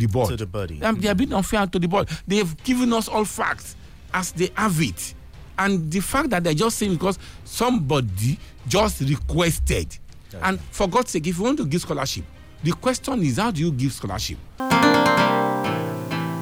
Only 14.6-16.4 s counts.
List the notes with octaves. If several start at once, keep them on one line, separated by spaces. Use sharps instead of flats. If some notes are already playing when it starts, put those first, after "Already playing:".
Already playing: C4
C3 F3 A3 A#3
D4
A#3
C4
C3 G3 A#3
A2 E3 A3
C3 E3 A3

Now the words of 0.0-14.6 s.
the board. To the body. Um, they have been unfair to the board. They have given us all facts as they have it. And the fact that they're just saying because somebody just requested. And for God's sake, if you want to give scholarship, the question is how do you give scholarship?